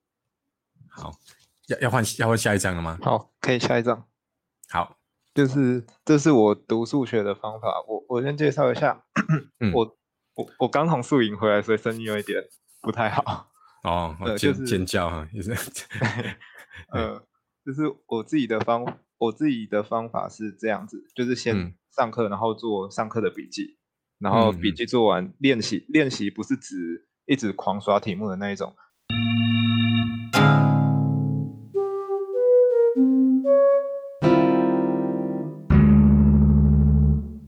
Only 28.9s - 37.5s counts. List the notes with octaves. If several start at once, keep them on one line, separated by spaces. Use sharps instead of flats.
A2 A#3
A2 D3 G#3 C4 F5
G4
B4
A#4
C4
C#5
D#3 G3 C4 E4 F4
D2 F#3 G#3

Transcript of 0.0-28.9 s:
好，要要换要换下一张了吗？好，可以下一张。好，就是这是我读数学的方法。我我先介绍一下，我我我刚从宿营回来，所以声音有一点不太好。哦， 尖尖叫哈，也是。呃，就是我自己的方，我自己的方法是这样子，就是先上课，然后做上课的笔记，然后笔记做完练习，练习不是指一直狂刷题目的那一种，